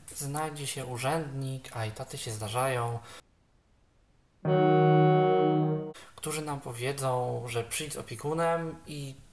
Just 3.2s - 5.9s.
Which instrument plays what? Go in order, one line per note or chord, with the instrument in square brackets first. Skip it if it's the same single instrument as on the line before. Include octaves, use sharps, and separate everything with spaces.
[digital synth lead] D#3 [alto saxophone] F#3